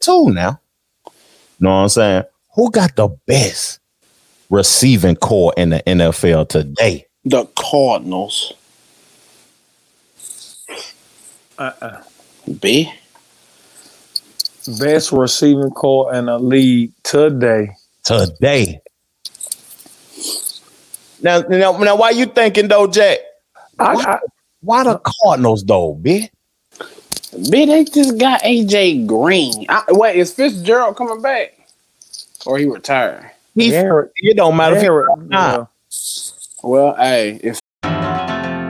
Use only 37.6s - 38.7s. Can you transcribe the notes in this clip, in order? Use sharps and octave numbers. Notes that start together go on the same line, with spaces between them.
E2 G2 D#3 F3 E4
F#3 F4 F#4
F2 E4 G#5
C3 A3 F4 B5
F3